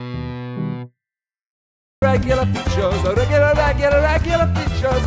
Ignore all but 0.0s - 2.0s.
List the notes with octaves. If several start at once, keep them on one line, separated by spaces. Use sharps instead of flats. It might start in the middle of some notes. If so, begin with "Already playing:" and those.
Already playing: B2
D#2
D#3 G3